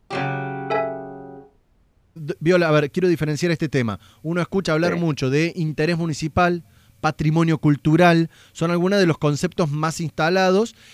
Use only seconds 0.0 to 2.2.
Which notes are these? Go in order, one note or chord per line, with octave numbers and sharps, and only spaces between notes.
C#3 F#3 G4
A4 E5 G#5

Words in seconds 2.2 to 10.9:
Viola, a ver, quiero diferenciar este tema. Uno escucha hablar mucho de interés municipal, patrimonio cultural, son algunos de los conceptos más instalados